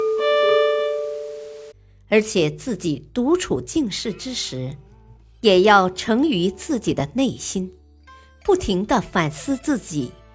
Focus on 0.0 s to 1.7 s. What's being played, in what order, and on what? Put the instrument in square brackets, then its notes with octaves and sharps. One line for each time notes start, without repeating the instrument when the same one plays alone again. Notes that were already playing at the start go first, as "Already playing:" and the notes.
Already playing: [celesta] A4
[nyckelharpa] D5
[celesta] G#4
A4